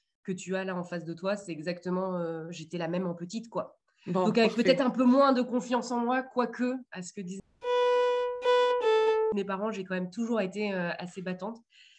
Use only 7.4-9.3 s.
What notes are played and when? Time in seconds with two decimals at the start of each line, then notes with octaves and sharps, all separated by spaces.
7.64 B4
8.43 B4
8.82 A4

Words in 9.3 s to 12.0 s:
mes parents, j'ai quand même toujours été assez battante.